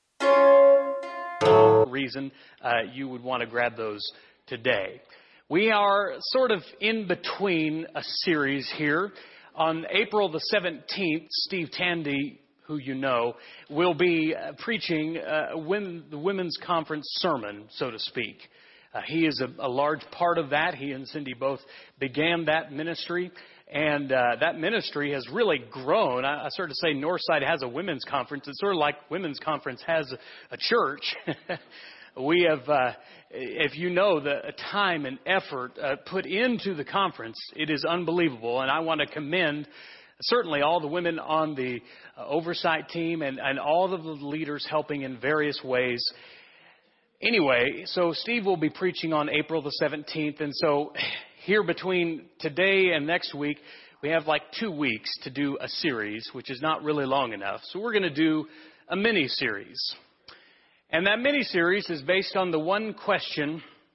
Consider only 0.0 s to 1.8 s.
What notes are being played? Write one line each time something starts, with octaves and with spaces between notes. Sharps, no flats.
C#4 F4 C#5
F4
A2 F#3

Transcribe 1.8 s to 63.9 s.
reason, uh, you would want to grab those today. We are sort of in between a series here. On April the 17th, Steve Tandy, who you know, will be uh, preaching uh, the women's conference sermon, so to speak. Uh, he is a, a, large part of that. He and Cindy both began that ministry, and uh, that ministry has really grown. I, I sort of say Northside has a women's conference. It's sort of like women's conference has a, a church. we have, uh, if you know the time and effort uh, put into the conference, it is unbelievable. And I want to commend certainly all the women on the uh, oversight team and, and all of the leaders helping in various ways. Anyway, so Steve will be preaching on April the 17th. And so here between today and next week, we have like two weeks to do a series, which is not really long enough. So we're going to do a mini series. And that mini series is based on the one question,